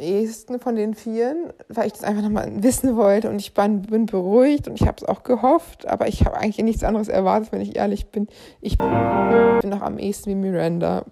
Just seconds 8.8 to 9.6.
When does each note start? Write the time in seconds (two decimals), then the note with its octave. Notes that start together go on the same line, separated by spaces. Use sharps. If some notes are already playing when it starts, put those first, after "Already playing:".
Already playing: C2 A#3 A5
8.91 A#2
9.11 G3
9.30 A#3